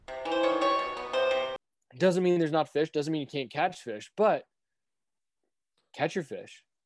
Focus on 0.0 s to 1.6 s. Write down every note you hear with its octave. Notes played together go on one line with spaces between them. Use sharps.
C3
E3
C5
D#3 C#5
G3 C#5
B2
B3
C3 C5
C3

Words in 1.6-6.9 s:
doesn't mean there's not fish. Doesn't mean you can't catch fish, but catch your fish,